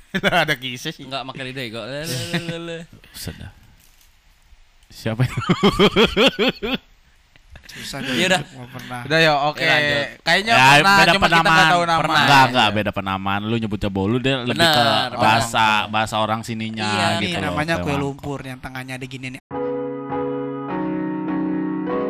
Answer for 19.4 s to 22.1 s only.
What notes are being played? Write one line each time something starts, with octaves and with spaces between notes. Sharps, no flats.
C#3 B3 G#4 B4
C#3 B3 G#4 B4
D#3 F#3 C#4
D#3 F#3 C#4
G#3 C#4 F#4 B4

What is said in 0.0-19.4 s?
ada kisah sih. Enggak makan lidah ya, kok. Sudah. Siapa itu? Susah Iya dah. Gak pernah. Udah ya, oke. Ya. Kayaknya ya, pernah, beda cuma kita penamaan. nggak tahu nama. Pernah. Enggak, enggak beda penamaan. Lu nyebutnya bolu dia lebih ke bahasa bahasa orang sininya Iya, gitu loh, namanya kue lumpur yang tengahnya ada gini nih